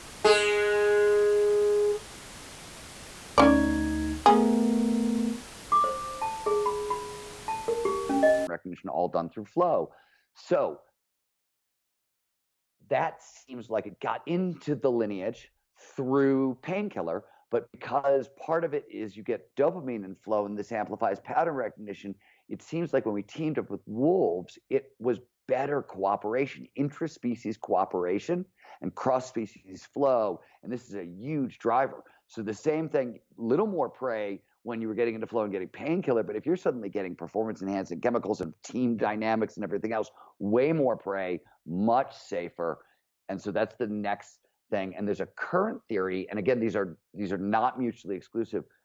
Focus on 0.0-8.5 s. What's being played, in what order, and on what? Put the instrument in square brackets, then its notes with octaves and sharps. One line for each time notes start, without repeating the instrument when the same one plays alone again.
[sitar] G#3 G#4
[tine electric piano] D2 D#4 G#6 [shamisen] C#4 D5
[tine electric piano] A3 B3 A#4 [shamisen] G#4
[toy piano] D6
C5
A5
G#4
B5
B5
A5
A#4
G4
C#4
D#5